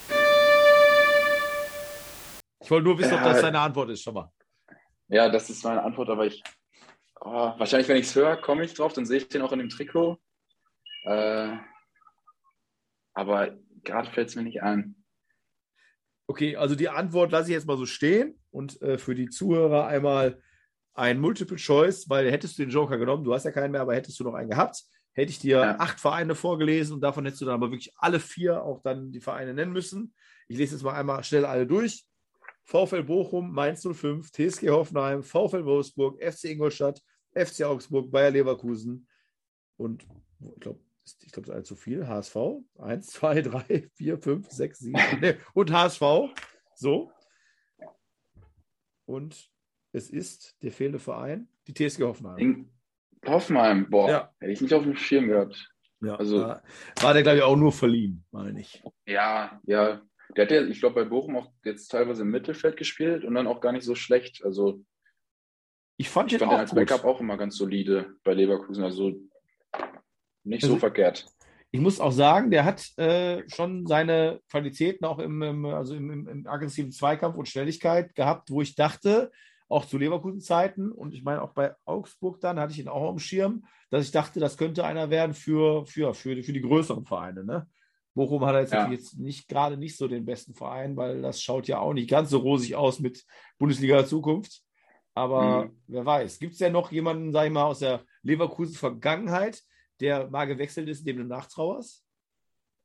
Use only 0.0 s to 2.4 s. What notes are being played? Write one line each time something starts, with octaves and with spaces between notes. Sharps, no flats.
D5